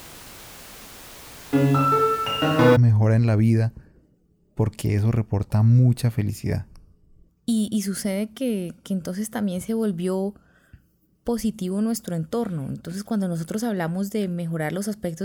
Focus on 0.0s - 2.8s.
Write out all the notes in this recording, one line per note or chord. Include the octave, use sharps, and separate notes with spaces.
C#3
E6
A4
F7
D#3
B2